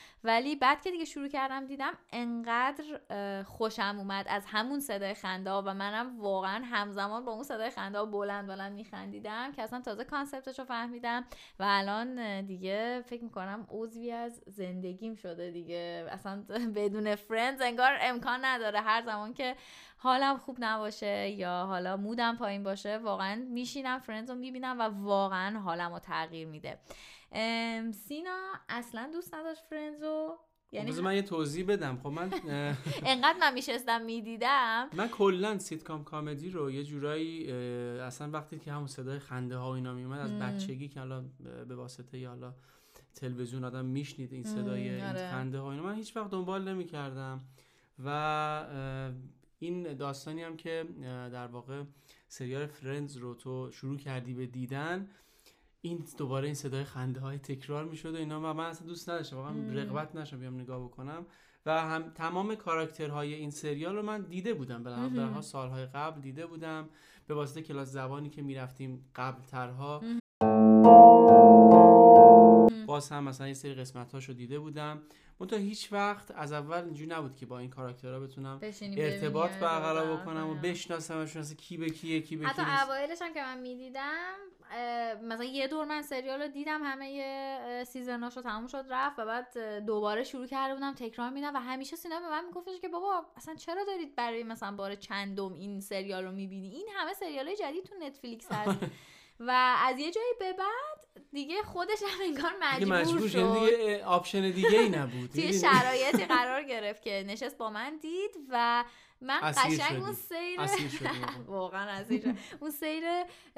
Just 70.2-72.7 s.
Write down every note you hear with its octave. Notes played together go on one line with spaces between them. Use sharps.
A2
F3 A#3
A2
F3 A#3
A2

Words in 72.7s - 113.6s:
باز هم مثلا یه سری قسمت رو دیده بودم. منتها هیچ وقت از اول اینجوری نبود که با این کاراکترها بتونم ارتباط برقرار بکنم و بشناسمشون اصلا کی به کیه کی به حتی اوایلش هم که من می‌دیدم مثلا یه دور من سریال رو دیدم همه season اش رو تموم شد رفت و بعد دوباره شروع کرده بودم تکرار می‌دیدم و همیشه سینا به من میگفتش که بابا اصلا چرا دارید برای مثلا بار چندم این سریال رو می‌بینی؟ این همه سریال های جدید تو نتفلیکس هست. و از یه جایی به بعد دیگه خودش هم انگار مجبور, مجبور شد. دیگه option دیگه ای نبود. توی شرایطی قرار گرفت که نشست با من دید و من قشنگ اون سیر واقعا اسیر اون سیر